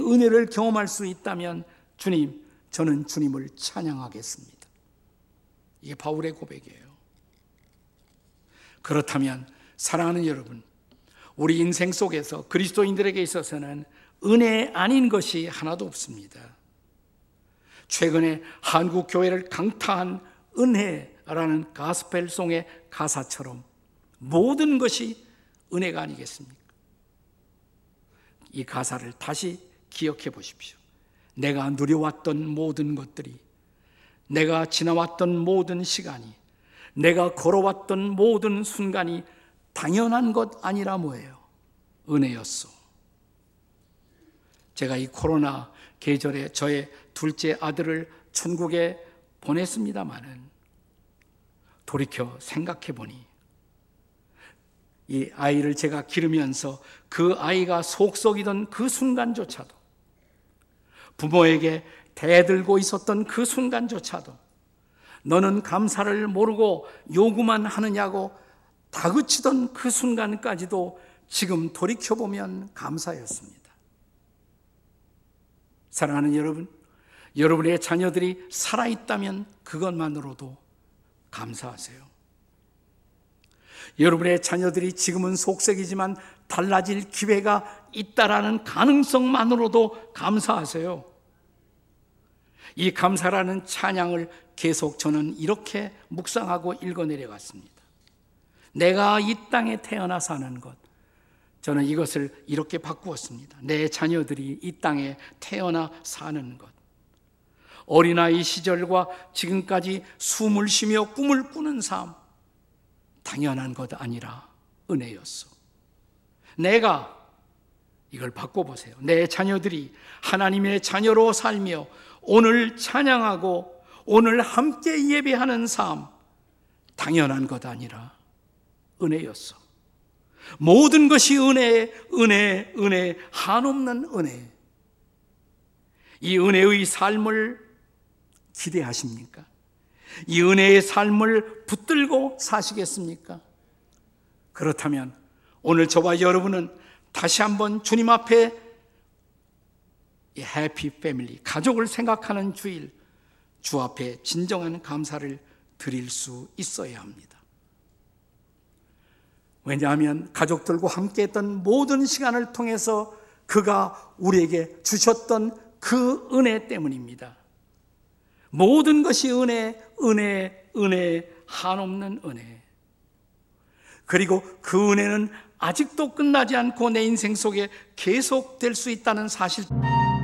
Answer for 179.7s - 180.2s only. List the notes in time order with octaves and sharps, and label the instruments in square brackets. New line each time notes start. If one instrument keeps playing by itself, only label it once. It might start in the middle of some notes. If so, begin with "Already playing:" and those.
Already playing: [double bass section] D2 C3 G3 A#3
[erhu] A#5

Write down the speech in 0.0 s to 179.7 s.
은혜를 경험할 수 있다면 주님, 저는 주님을 찬양하겠습니다. 이게 바울의 고백이에요. 그렇다면 사랑하는 여러분, 우리 인생 속에서 그리스도인들에게 있어서는 은혜 아닌 것이 하나도 없습니다. 최근에 한국 교회를 강타한 은혜라는 가스펠송의 가사처럼 모든 것이 은혜가 아니겠습니까? 이 가사를 다시 기억해 보십시오. 내가 누려왔던 모든 것들이, 내가 지나왔던 모든 시간이, 내가 걸어왔던 모든 순간이 당연한 것 아니라 뭐예요? 은혜였어. 제가 이 코로나 계절에 저의 둘째 아들을 천국에 보냈습니다마는 돌이켜 생각해 보니 이 아이를 제가 기르면서 그 아이가 속썩이던 그 순간조차도 부모에게 대들고 있었던 그 순간조차도 너는 감사를 모르고 요구만 하느냐고 다그치던 그 순간까지도 지금 돌이켜보면 감사였습니다. 사랑하는 여러분, 여러분의 자녀들이 살아있다면 그것만으로도 감사하세요. 여러분의 자녀들이 지금은 속색이지만 달라질 기회가 있다라는 가능성만으로도 감사하세요. 이 감사라는 찬양을 계속 저는 이렇게 묵상하고 읽어 내려갔습니다. 내가 이 땅에 태어나 사는 것. 저는 이것을 이렇게 바꾸었습니다. 내 자녀들이 이 땅에 태어나 사는 것. 어린아이 시절과 지금까지 숨을 쉬며 꿈을 꾸는 삶. 당연한 것 아니라 은혜였어. 내가 이걸 바꿔보세요. 내 자녀들이 하나님의 자녀로 살며 오늘 찬양하고 오늘 함께 예배하는 삶, 당연한 것 아니라 은혜였어. 모든 것이 은혜, 은혜, 은혜, 한없는 은혜. 이 은혜의 삶을 기대하십니까? 이 은혜의 삶을 붙들고 사시겠습니까? 그렇다면 오늘 저와 여러분은 다시 한번 주님 앞에 이 해피 패밀리, 가족을 생각하는 주일, 주 앞에 진정한 감사를 드릴 수 있어야 합니다. 왜냐하면 가족들과 함께 했던 모든 시간을 통해서 그가 우리에게 주셨던 그 은혜 때문입니다. 모든 것이 은혜, 은혜, 은혜, 한없는 은혜. 그리고 그 은혜는 아직도 끝나지 않고 내 인생 속에 계속될 수 있다는 사실